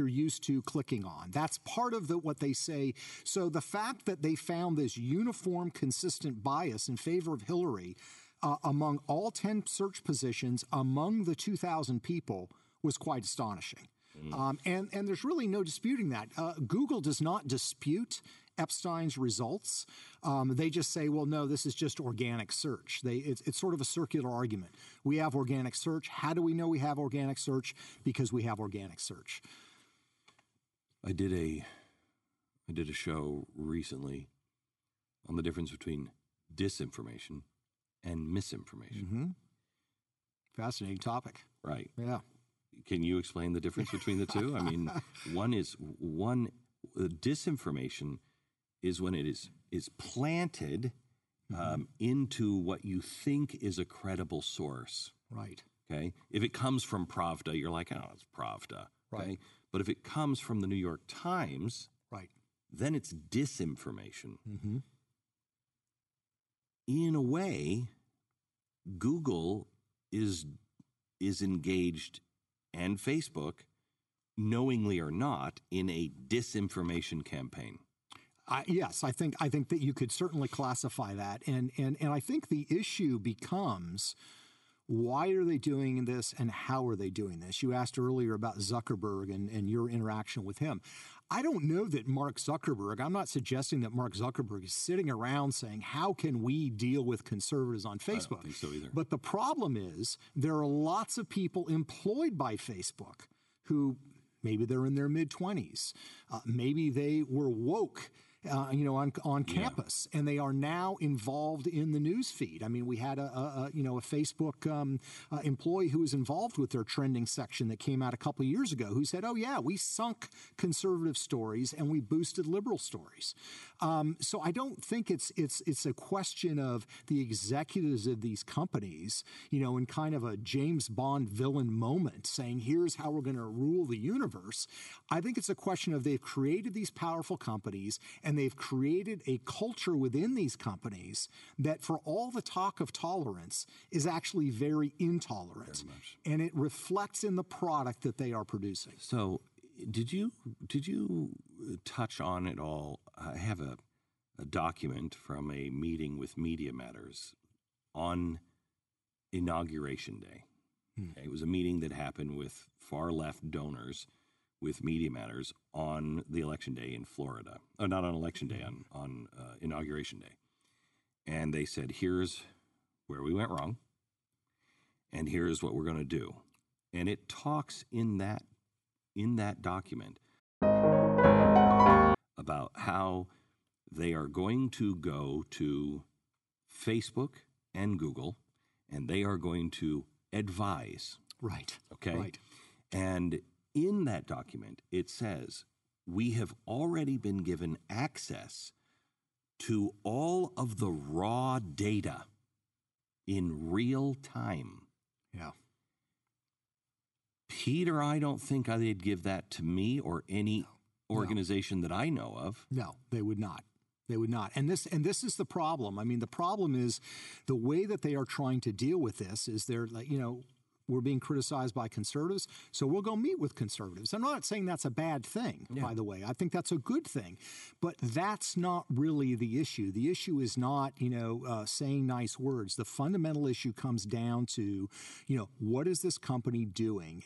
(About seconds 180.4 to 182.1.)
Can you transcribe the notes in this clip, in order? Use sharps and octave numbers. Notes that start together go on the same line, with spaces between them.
G#1 D#5
D#3
C#5
D#3
B4
G#1 C#5
D#5
G#1
F#5
G#1
C#6
B5
D#2 C#6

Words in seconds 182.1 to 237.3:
about how they are going to go to Facebook and Google, and they are going to advise Right. Okay. Right. And in that document, it says we have already been given access to all of the raw data in real time. Yeah. Peter, I don't think they'd give that to me or any organization that I know of. No, they would not. They would not. And this and this is the problem. I mean, the problem is the way that they are trying to deal with this is they're like, you know, we're being criticized by conservatives, so we'll go meet with conservatives. I'm not saying that's a bad thing, by the way. I think that's a good thing, but that's not really the issue. The issue is not, you know, uh, saying nice words. The fundamental issue comes down to, you know, what is this company doing?